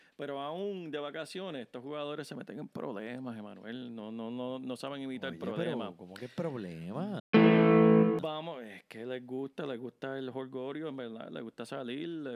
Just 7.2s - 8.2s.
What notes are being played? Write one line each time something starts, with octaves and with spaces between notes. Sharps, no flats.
E3 A3